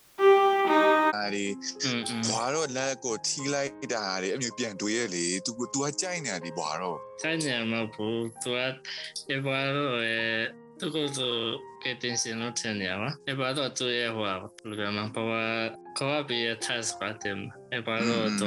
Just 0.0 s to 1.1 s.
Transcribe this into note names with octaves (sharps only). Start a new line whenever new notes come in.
G4
D#4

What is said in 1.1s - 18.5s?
တယ် ဘွားတော့လက်ကိုထီလိုက်တာတယ်အဲ့မျိုးပြန်တွေးရလေ तू तू ကကြိုက်နေတယ်ဘွားတော့ cáñamo putua ecuador eh tukutu que te enseñó tenía ecuador tu es guau lo que más para coba pide tas para tema ecuador tu